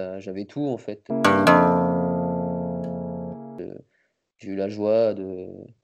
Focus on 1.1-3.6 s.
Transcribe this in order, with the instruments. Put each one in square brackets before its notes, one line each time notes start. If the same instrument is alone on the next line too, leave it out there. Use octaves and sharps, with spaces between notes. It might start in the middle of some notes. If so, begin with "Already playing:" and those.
Already playing: [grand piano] C#3 A#3 E4
[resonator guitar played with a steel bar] G2
F2